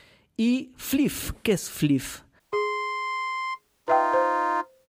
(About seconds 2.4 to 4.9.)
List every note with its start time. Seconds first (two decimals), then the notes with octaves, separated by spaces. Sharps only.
2.53 G#4 C6
3.88 D#4 F4 B4 E5 G5
4.13 C5